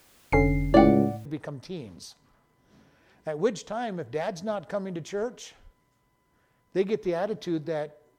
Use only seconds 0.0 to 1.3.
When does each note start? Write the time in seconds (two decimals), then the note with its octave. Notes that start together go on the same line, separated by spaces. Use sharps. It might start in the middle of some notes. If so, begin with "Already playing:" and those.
0.32 F1 D3 C#4 C7
0.74 C#2 A2 D5 F#5